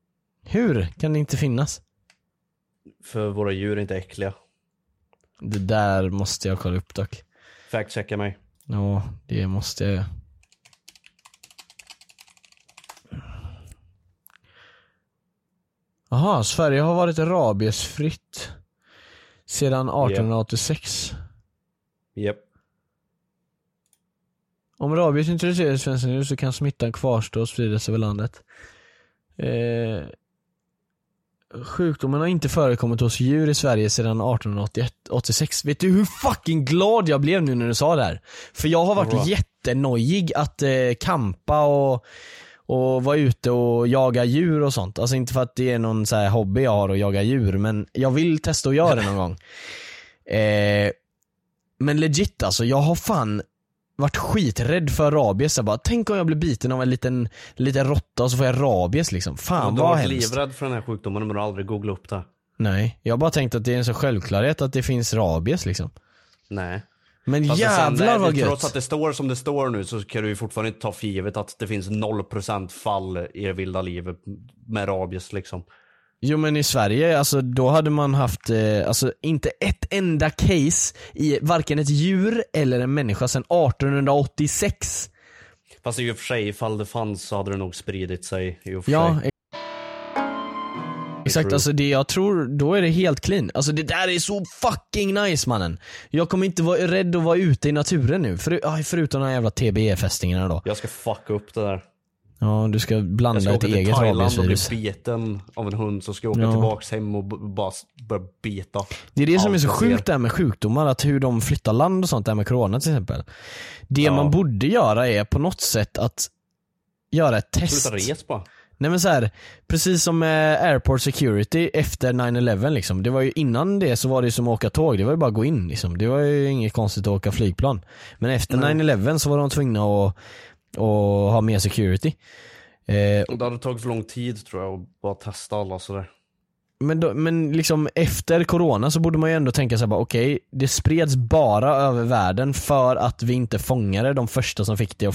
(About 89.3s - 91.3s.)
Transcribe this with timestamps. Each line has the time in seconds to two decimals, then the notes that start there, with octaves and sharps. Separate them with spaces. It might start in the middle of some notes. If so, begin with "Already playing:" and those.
89.54 D4 E4
90.16 B1 A3 C#4 D#4 C6 F6
90.74 B2 D#3 E3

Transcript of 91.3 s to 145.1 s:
Exakt, alltså det jag tror, då är det helt clean. Alltså det där är så fucking nice mannen. Jag kommer inte vara rädd att vara ute i naturen nu, för, aj, förutom de här jävla TBE-fästingarna då. Jag ska fucka upp det där. Ja, du ska Jag blanda ska ett åka till eget Thailand och bli rabiesvirus. biten av en hund så ska jag åka Ja. tillbaks hem och bara börja bita. Det är det som är så jag sjukt där med sjukdomar, att hur de flyttar land och sånt där med corona till exempel. Det Ja. man borde göra är på något sätt att göra ett test. Sluta res bara. Nej men så här, precis som med airport security efter 9-11 liksom. Det var ju innan det så var det ju som att åka tåg, det var ju bara att gå in liksom. Det var ju inget konstigt att åka flygplan. Men efter 9-11 så var de tvungna att, att ha mer security. Eh, Och det hade tagit för lång tid tror jag att bara testa alla sådär. Men, då, men liksom efter corona så borde man ju ändå tänka bara okej, det spreds bara över världen för att vi inte fångade de första som fick det och